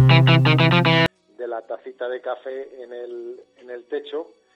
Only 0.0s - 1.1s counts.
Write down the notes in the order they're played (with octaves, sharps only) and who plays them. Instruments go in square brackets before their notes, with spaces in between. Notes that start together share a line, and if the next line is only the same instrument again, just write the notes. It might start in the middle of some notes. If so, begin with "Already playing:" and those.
Already playing: [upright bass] C3
[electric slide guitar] E3
E3
D#3
E3
F3
E3